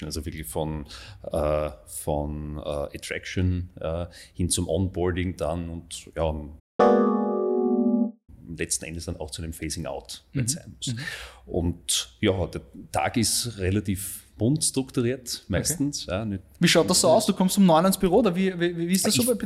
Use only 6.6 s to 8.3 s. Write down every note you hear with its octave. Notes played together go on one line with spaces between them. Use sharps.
G#3 A#3 B3 F#4 G#4 D5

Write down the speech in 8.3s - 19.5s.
letzten Endes dann auch zu dem Phasing Out, wenn es sein muss. Und ja, der Tag ist relativ bunt strukturiert, meistens. Ja, nicht, Wie schaut das so aus? Du kommst um neun ins Büro oder wie, wie, wie ist das so Ich- bei